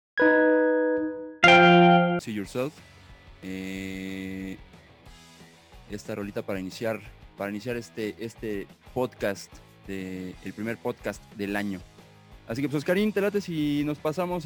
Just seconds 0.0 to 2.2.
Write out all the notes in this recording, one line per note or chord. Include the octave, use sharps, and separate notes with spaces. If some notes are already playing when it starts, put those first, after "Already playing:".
D#4 B4 G#6
F3 C5 F5 G5 F6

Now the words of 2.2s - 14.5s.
See Yourself. Eh, esta rolita para iniciar, para iniciar este, este podcast, el primer podcast del año. Así que pues Oscarín, te late si nos pasamos